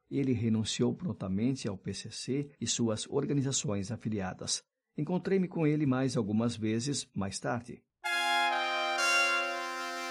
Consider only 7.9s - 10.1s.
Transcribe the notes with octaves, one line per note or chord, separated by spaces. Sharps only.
C4 F4 F5 G#5
D#5 G5
C#5 F5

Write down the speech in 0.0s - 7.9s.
Ele renunciou prontamente ao PCC e suas organizações afiliadas. Encontrei-me com ele mais algumas vezes mais tarde.